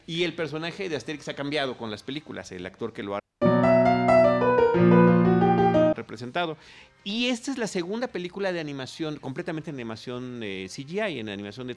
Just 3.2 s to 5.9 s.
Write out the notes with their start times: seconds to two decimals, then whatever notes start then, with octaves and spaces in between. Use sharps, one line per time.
3.42 B2 F#3 D5
3.63 E5
3.85 F5
4.08 E5
4.24 D5
4.41 B4
4.58 A#4
4.74 A#2 F3
4.91 B4
5.07 F4
5.25 F#4
5.41 G4
5.58 G4
5.74 D#4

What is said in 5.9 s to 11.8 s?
representado. Y esta es la segunda película de animación, completamente en animación CGI, en animación de